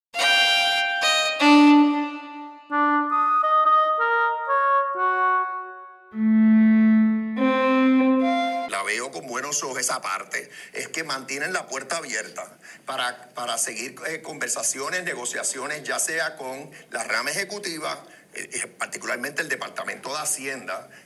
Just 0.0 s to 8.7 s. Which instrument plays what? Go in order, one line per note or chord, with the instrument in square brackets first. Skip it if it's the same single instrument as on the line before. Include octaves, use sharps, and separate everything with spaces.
[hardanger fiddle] F5 G5
D#5
D4
[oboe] D4
D#6
D#5
D#5
A#4
C#5
F#4
[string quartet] A3
C4
F5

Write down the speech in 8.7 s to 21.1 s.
la veo con buenos ojos esa parte, es que mantienen la puerta abierta para, para seguir eh, conversaciones, negociaciones, ya sea con la rama ejecutiva, eh, eh, particularmente el Departamento de Hacienda